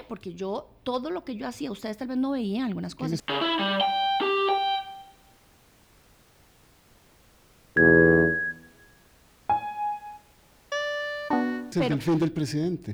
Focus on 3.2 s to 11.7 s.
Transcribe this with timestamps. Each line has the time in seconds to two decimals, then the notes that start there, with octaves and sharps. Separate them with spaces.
3.29 C#3
3.41 E4
3.59 G3
3.81 G5
4.21 G4
4.49 G5
7.77 B1 E2 G#6
9.49 G#5
10.72 D5
11.30 B3 D4 F#4